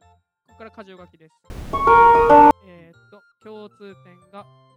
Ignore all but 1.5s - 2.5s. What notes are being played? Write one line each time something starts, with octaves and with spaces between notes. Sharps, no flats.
C#6
A#4
D#6
D4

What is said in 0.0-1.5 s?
ここから箇条書きです。